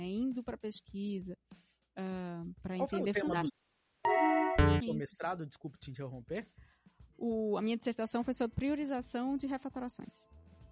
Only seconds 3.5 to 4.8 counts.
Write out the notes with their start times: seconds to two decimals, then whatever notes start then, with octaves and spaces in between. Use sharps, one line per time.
4.05 F#4 G#4 E5 A#5
4.19 D#4
4.58 F2 D3 G#4